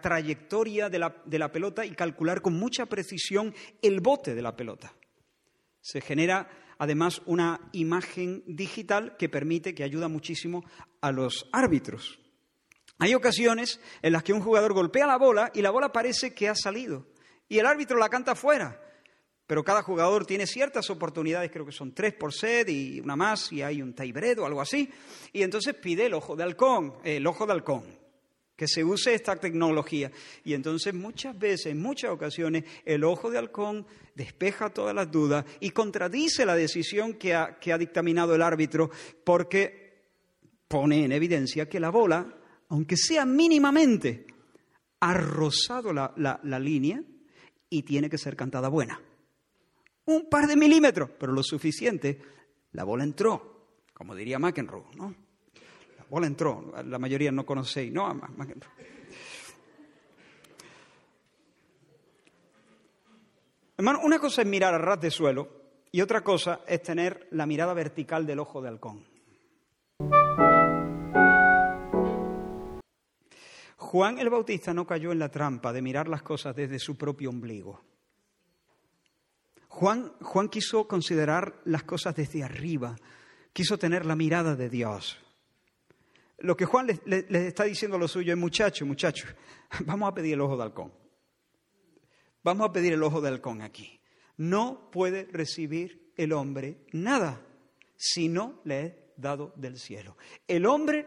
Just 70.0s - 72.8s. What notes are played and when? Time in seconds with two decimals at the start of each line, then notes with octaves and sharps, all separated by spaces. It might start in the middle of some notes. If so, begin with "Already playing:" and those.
Already playing: D3 F#3
70.12 D5
70.38 E3 B3 D4 G#4 E5
71.15 F#3 C#4 G#4 F#5
71.93 F#3 A3 E4 G#4 B4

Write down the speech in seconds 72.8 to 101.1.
Juan el Bautista no cayó en la trampa de mirar las cosas desde su propio ombligo. Juan, Juan quiso considerar las cosas desde arriba, quiso tener la mirada de Dios. Lo que Juan les, está diciendo a lo suyo es, muchachos, muchachos, vamos a pedir el ojo de halcón. Vamos a pedir el ojo de halcón aquí. No puede recibir el hombre nada si no le dado del cielo. El hombre